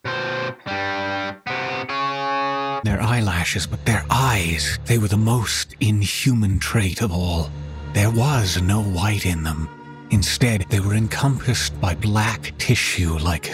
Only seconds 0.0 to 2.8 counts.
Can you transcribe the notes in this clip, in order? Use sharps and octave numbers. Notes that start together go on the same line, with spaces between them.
B2 C5
G2 G3
C3 B3
G#4 C#5